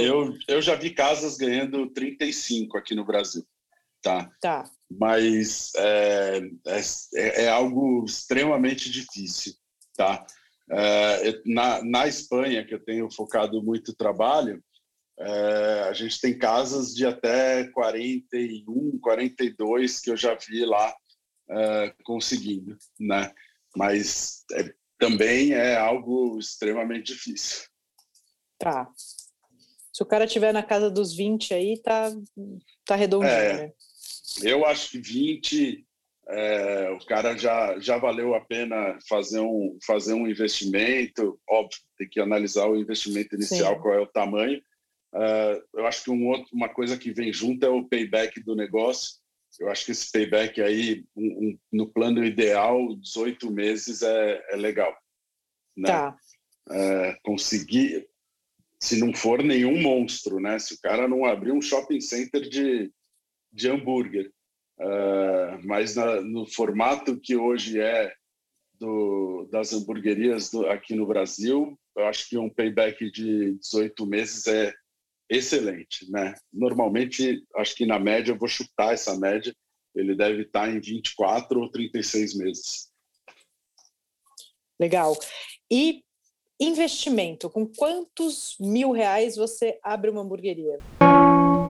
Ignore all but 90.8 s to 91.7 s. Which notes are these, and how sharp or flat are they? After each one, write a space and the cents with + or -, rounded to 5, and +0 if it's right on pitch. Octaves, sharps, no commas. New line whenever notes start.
F3 -45 C#4 +35 C#6 +0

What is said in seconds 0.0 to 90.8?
Eu, eu já vi casas ganhando 35 aqui no Brasil, tá? Tá mas é, é, é algo extremamente difícil, tá? É, na, na Espanha, que eu tenho focado muito trabalho, é, a gente tem casas de até 41, 42 que eu já vi lá é, conseguindo, né? Mas é, também é algo extremamente difícil. Tá. Se o cara tiver na casa dos 20 aí, tá, tá redondinho, é, né? Eu acho que 20, é, o cara já, já valeu a pena fazer um, fazer um investimento. Óbvio, tem que analisar o investimento inicial, Sim. qual é o tamanho. Uh, eu acho que um outro, uma coisa que vem junto é o payback do negócio. Eu acho que esse payback aí, um, um, no plano ideal, 18 meses é, é legal. Né? Tá. É, conseguir, se não for nenhum monstro, né? Se o cara não abrir um shopping center de de hambúrguer. Uh, mas na, no formato que hoje é do, das hamburguerias do, aqui no Brasil, eu acho que um payback de 18 meses é excelente, né? Normalmente, acho que na média, eu vou chutar essa média, ele deve estar em 24 ou 36 meses. Legal. E investimento, com quantos mil reais você abre uma hamburgueria?